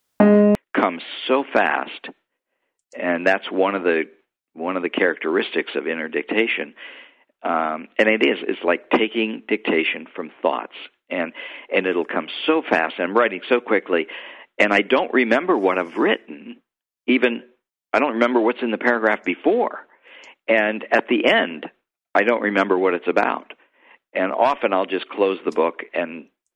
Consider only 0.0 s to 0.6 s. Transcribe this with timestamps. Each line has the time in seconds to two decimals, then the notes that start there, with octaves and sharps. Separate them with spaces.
0.20 G#3